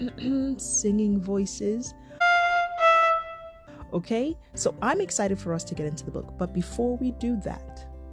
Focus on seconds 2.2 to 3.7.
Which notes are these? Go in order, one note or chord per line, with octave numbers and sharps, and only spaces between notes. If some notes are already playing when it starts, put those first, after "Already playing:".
Already playing: F5
E5